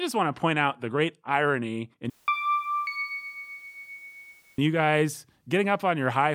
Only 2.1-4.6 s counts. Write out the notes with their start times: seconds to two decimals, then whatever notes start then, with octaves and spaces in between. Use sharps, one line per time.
2.28 D6
2.87 C#7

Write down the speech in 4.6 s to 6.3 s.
you guys getting up on your high